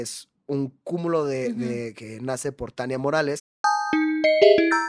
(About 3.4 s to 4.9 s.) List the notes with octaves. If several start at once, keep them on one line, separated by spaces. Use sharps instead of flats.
G#5 A5 D#6 G6
D#4
D#5 C7 C#7
G4 G#4 D#5 E5
E4
A#5 E6 G6 A6